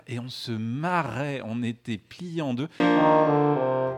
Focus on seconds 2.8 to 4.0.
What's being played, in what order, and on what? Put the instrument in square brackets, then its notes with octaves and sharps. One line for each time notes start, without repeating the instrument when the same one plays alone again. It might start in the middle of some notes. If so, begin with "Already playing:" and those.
Already playing: [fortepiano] F3 A#3 D4
[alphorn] D#3
D3
C3